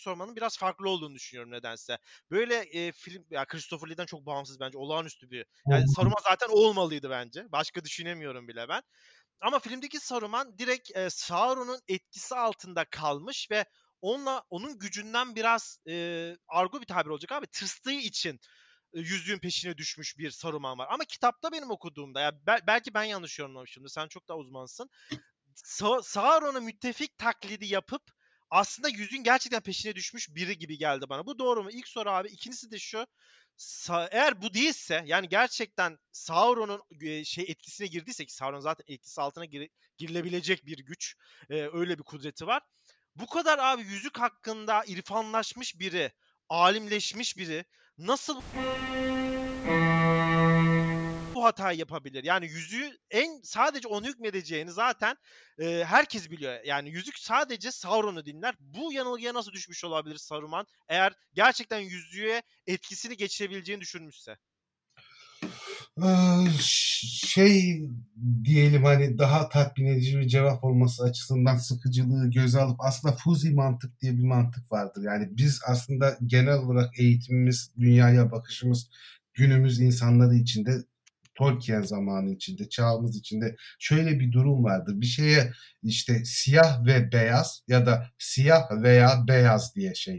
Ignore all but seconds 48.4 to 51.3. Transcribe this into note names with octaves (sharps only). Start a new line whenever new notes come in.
C4
E3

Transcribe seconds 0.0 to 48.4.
Saruman'ın biraz farklı olduğunu düşünüyorum nedense. Böyle e, film ya Christopher Lee'den çok bağımsız bence. Olağanüstü bir. Yani Saruman zaten o olmalıydı bence. Başka düşünemiyorum bile ben. Ama filmdeki Saruman direkt e, Sauron'un etkisi altında kalmış ve onunla onun gücünden biraz e, argo bir tabir olacak abi tırstığı için e, yüzüğün peşine düşmüş bir Saruman var. Ama kitapta benim okuduğumda ya bel- belki ben yanlış yorumlamışımdır. Sen çok daha uzmansın. Sa- Sauron'a müttefik taklidi yapıp aslında yüzüğün gerçekten peşine düşmüş biri gibi geldi bana. Bu doğru mu? İlk soru abi. İkincisi de şu. Sa- eğer bu değilse yani gerçekten Sauron'un e, şey etkisine girdiyse ki Sauron zaten etkisi altına gir- girilebilecek bir güç. E, öyle bir kudreti var bu kadar abi yüzük hakkında irfanlaşmış biri, alimleşmiş biri nasıl